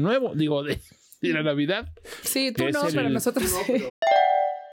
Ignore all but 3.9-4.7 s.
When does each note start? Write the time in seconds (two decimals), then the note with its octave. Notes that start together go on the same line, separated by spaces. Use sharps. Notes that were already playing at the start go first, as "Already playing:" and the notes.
4.02 E5
4.07 G5
4.11 D5
4.16 F#5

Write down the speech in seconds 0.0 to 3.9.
Nuevo. Digo, de, de la Navidad. Sí, tú no, pero nosotros